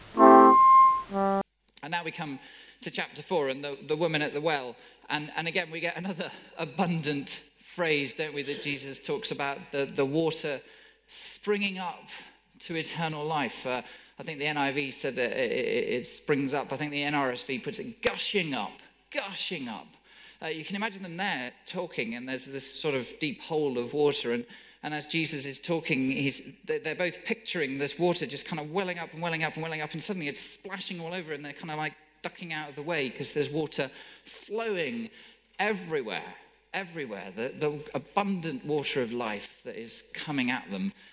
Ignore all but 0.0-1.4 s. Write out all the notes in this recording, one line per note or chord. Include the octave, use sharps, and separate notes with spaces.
A3 C4 E4 G4 C6
G3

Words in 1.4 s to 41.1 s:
And now we come to chapter four and the, the woman at the well. And, and again, we get another abundant phrase, don't we, that Jesus talks about the, the water springing up to eternal life. Uh, I think the NIV said that it, it, it, springs up. I think the NRSV puts it gushing up, gushing up. Uh, you can imagine them there talking, and there's this sort of deep hole of water. And, and as Jesus is talking, he's, they're both picturing this water just kind of welling up and welling up and welling up, and suddenly it's splashing all over, and they're kind of like ducking out of the way because there's water flowing everywhere everywhere, the, the abundant water of life that is coming at them